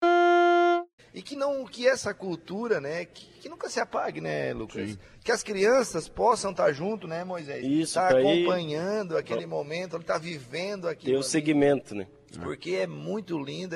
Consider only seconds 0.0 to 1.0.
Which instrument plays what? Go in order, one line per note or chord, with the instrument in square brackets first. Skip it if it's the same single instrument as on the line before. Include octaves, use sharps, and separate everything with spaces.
[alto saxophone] F4